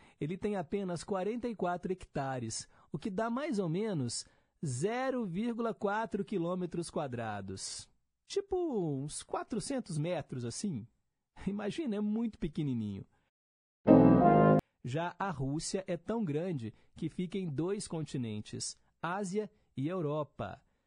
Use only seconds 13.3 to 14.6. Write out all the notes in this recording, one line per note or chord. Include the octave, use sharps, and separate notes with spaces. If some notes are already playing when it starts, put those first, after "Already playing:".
B1 E3 A3 C4 D#4
G#1 F4 F5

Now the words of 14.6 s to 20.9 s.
Já a Rússia é tão grande que fica em dois continentes, Ásia e Europa.